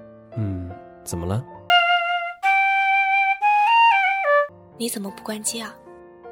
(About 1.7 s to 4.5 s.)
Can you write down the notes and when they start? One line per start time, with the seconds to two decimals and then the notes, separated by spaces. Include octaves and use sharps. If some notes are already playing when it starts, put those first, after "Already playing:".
Already playing: F5
2.43 G5
3.41 G#5
3.67 A#5
3.91 G5
4.03 F#5
4.08 G5
4.24 D5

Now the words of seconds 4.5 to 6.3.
你怎么不关机啊？